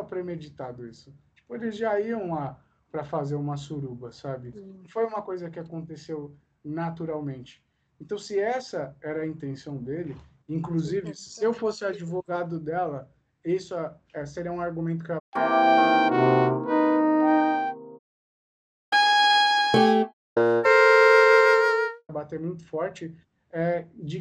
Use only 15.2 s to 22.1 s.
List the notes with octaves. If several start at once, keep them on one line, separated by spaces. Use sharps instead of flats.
C3 E3 A#3 G5
D#3
C3 F#4
D#4 B4
G5
G#5
A3 G4
A#2
A4 A#4 C5